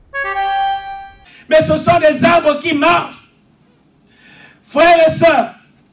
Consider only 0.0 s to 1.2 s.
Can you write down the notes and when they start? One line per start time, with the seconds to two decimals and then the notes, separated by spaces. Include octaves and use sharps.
0.14 C#5
0.24 G4
0.34 G5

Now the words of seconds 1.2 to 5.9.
mais ce sont des arbres qui marchent. Frères et sœurs,